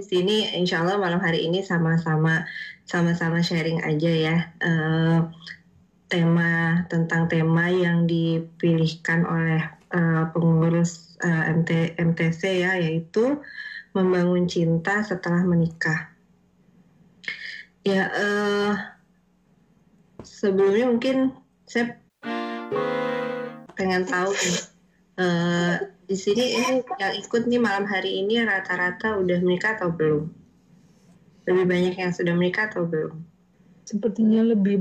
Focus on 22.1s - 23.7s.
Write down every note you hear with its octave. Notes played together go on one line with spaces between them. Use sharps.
A#3 D4 F4 F#6
D#3 A#3 C4 G#4 B4 C#6